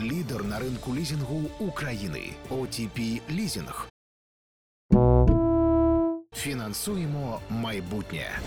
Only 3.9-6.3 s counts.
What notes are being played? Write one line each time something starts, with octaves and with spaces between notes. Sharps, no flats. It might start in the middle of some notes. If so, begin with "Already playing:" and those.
B1 B2
D1 C#4 E4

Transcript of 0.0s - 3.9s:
Лідер на ринку лізінгу України. OTP Лізінг.